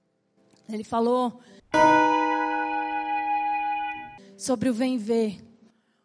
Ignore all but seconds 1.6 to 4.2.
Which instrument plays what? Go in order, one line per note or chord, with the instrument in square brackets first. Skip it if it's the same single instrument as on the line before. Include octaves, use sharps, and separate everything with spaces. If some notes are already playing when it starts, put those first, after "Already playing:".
[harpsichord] D#4 [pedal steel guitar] B4 [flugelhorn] G#5